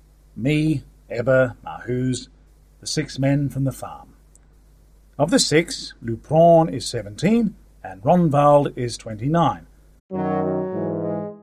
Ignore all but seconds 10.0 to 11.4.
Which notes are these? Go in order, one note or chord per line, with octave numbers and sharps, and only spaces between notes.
F#2 D#3 F#3
F#3
G#2 E3
G#3